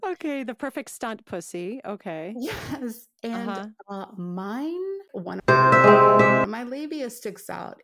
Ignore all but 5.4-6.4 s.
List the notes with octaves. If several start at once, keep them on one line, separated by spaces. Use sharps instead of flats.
C3 C5
E5
G#3 C4
C3 E5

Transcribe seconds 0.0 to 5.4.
Okay, the perfect stunt pussy. Okay. Yes. And uh-huh. uh, mine, one